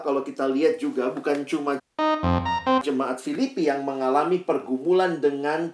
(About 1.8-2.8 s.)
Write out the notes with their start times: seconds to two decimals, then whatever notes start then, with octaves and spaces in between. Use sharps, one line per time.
1.99 D#4
2.23 F2
2.45 A#5
2.66 C4